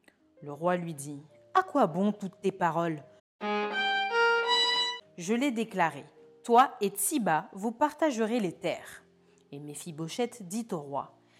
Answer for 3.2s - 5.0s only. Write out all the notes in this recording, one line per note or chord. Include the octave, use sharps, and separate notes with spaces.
G#3
G5
A#4
B5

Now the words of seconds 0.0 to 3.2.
Le roi lui dit À quoi bon toutes tes paroles?